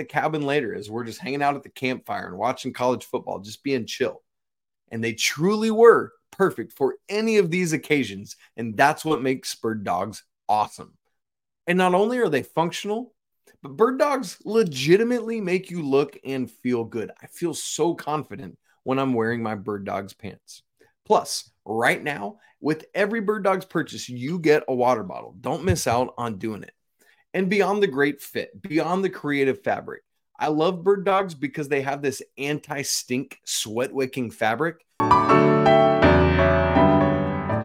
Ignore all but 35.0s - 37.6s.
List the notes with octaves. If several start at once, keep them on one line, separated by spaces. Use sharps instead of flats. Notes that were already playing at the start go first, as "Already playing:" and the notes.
Already playing: A2 F#3 A3 D4 A5 C#6
B5 D6
D3 F#3 A3 D4 C#6 E6
E5 G5
E2 C#3 F#3 D5
C#5 E5
F#2 D3 G3 B3 E5 G5
C#5
A2 D5